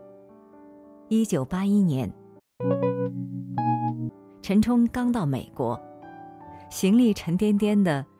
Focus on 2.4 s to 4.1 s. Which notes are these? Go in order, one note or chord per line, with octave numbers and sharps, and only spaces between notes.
B2 F#3 C#4 B4
C#5
B4
B2 A#3 D#4 G#5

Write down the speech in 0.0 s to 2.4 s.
一九八一年，